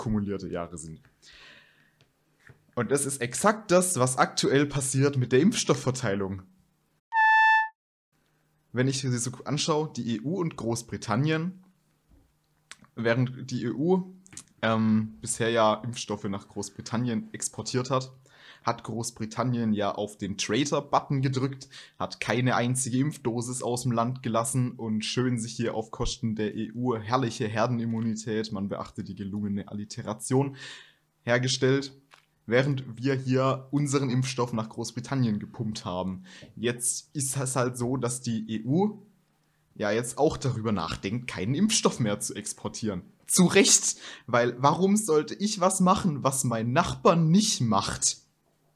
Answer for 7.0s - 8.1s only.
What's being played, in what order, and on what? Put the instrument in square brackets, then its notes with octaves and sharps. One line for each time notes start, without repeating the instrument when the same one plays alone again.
[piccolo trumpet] A5